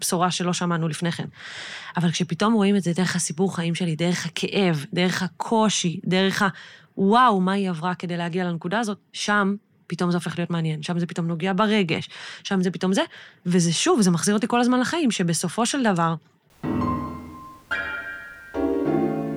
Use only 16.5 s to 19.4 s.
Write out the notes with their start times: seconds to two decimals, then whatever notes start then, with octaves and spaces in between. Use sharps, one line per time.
16.64 E2 G#2 D3
16.81 C6
17.71 F6 G6 G#6 A#6 D7
18.54 C#4 D4 E4 G4 A#4
18.85 D#3 A3 C#4 F4 F5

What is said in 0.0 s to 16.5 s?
בשורה שלא שמענו לפני כן. אבל כשפתאום רואים את זה דרך הסיפור חיים שלי, דרך הכאב, דרך הקושי, דרך ה... וואו, מה היא עברה כדי להגיע לנקודה הזאת, שם פתאום זה הופך להיות מעניין, שם זה פתאום נוגע ברגש, שם זה פתאום זה, וזה שוב, זה מחזיר אותי כל הזמן לחיים, שבסופו של דבר,